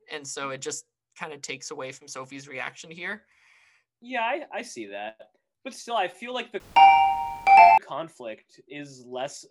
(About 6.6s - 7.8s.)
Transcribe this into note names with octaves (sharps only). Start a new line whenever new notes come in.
G5 A#5
G5
F5 A5